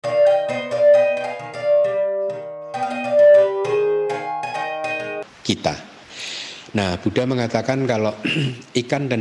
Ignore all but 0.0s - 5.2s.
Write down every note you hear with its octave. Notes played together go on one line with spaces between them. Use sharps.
D#3 D5 F5
D#5 G5
B3 C5 D#5
D5 F5
B3 D#5 G5
G5
F5 G#5
D#3
D5 F5
G3
D#3
B3 G5
F5
D#5 G5
D5 F5
G3
G4 B4
D#3 G#4 C5
D#3 F5 G#5
G#5
D#3 D#5 G5
D#5 G5
G#3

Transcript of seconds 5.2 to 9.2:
kita. Nah, Buddha mengatakan kalau ikan dan